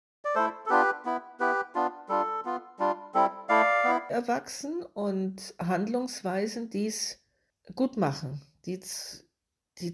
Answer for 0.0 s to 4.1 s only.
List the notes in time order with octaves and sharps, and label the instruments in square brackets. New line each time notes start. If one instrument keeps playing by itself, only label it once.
[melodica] D5
A3 E4 A4 C5
A4
B3 D4 F4 G4 B4
B3 E4
B3 E4 G4 B4
B3 D4 F4
G3 D4 F4 A4
B3 F4
G3 D4 F4
G3 C4 E4 A4
A3 E4 D5 F5
B3 E4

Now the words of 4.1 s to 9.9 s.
erwachsen und Handlungsweisen, die es gut machen, die, die